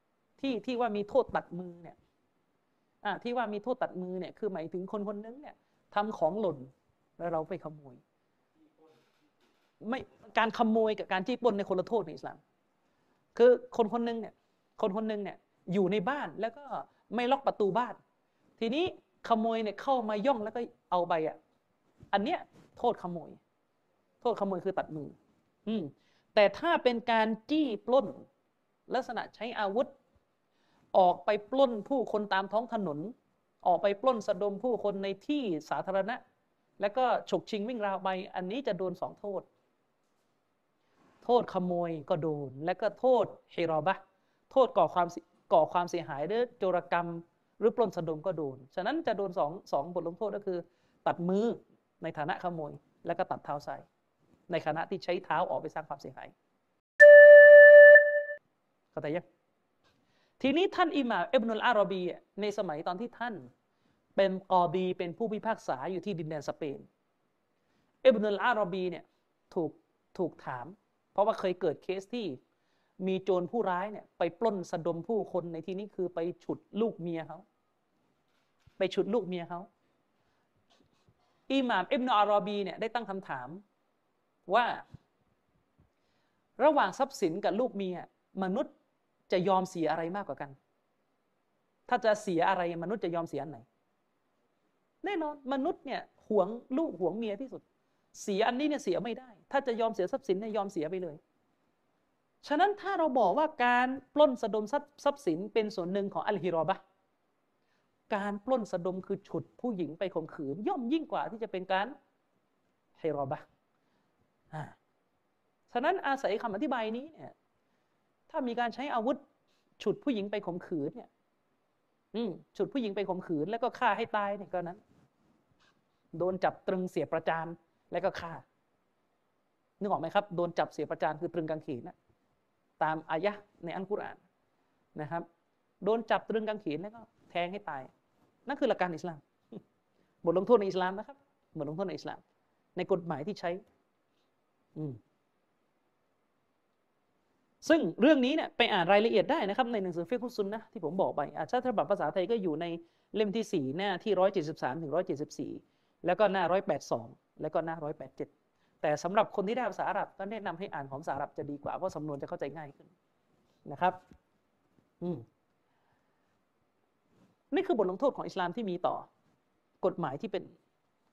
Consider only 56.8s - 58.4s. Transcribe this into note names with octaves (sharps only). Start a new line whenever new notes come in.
D5